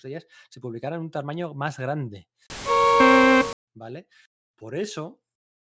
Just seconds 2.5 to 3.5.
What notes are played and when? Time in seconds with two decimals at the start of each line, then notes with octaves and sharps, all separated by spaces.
2.66 A#4 C#5
3.00 C4